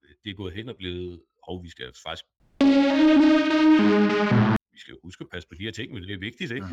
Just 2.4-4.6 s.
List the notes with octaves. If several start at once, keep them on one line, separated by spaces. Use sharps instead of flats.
C#4
D#4
C#4
D#4
D#4
G#3
G#3
B2
A2